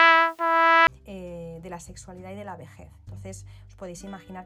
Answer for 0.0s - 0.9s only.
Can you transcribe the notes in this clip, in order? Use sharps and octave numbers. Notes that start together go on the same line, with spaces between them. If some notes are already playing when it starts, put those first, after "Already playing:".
Already playing: E4
E4